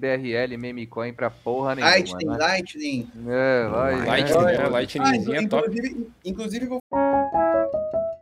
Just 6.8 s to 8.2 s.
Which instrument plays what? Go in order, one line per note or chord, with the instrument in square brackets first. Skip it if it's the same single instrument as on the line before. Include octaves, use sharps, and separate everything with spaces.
[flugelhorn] C#4 [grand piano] A#5
[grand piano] G#5
[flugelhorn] E4 [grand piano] G#5
[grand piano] C#5
D#5
E5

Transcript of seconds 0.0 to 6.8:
BRL, Memecoin pra porra nenhuma. Lightning, né? Lightning. É, Lightning. Lightning, é, Lightning ah, inclusive, é top. Inclusive, vou